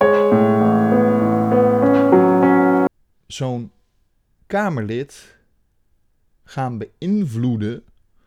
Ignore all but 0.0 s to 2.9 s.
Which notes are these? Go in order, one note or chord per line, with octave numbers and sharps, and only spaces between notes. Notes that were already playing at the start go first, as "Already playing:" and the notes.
G#3 C#5
A2
A1
B3
A1
B3
C#4
F#3
C#4